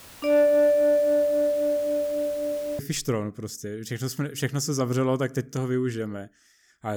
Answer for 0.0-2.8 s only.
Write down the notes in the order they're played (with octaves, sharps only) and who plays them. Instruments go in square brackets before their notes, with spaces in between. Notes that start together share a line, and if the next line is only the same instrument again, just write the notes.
[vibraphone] D4 D5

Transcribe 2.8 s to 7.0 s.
fishtron prostě. Všechno, jsme, všechno se zavřelo, tak teď toho využijeme. Ale